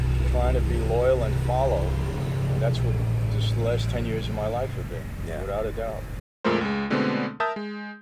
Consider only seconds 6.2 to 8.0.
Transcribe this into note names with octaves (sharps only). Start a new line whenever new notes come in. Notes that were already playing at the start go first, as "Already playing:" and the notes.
F2 A#2 G#3 A3 A#4 C5
C#2 G#3
B2 D3 G#3 A3 B3 C4
A#4 E5 A5 D#6 G6
G#3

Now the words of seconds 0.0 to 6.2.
trying to be loyal and follow. And that's what this last 10 years of my life have been, Yeah. without a doubt.